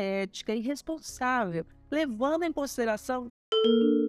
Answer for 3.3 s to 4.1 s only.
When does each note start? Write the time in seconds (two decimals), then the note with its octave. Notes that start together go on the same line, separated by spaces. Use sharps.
3.52 A4
3.64 A#3 A#4
3.81 D4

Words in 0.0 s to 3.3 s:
ética e responsável, levando em consideração